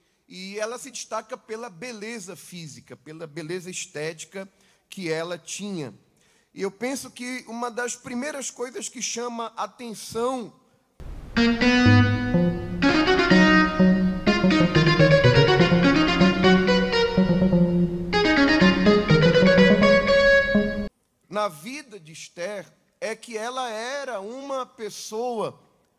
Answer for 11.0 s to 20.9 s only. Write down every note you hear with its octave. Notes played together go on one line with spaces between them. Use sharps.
A#3
B3
G#2
F3
C#4
F4
D#4
F#4
F4
F#3 D#4
F#3
G#3 F4
F#3
D#4
F3
D#3 F4
F4
D#3 C#5
C#5
B2 B4
C#3 A#4
F#4
F3 F4
F3
C#4
D#4
F4
F#3 F4
F#3 F#4
B4
A#4
F#3
F3
F#3
F3
G#4
D#4
C#4
D#4
F#3 F4
G#3 G#4
D#3 A#4
B4
F3
B4
F#3
C#5
F#3 B4
G#3
G#3 C#5
C#5
G#3